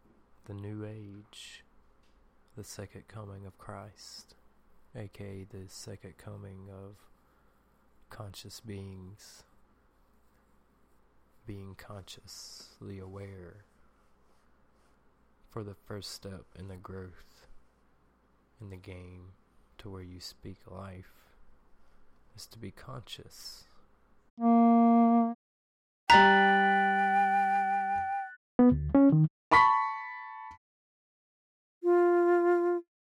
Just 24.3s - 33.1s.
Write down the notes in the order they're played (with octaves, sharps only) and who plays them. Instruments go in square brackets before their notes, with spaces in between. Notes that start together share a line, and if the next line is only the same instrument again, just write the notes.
[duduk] A#3
[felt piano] G3 B6 [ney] G5 [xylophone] A#5 [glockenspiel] F#6 A6 F#7
[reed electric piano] B3
D2
C#4
D#3
[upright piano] A5 B5 C#6 B6
[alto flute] F4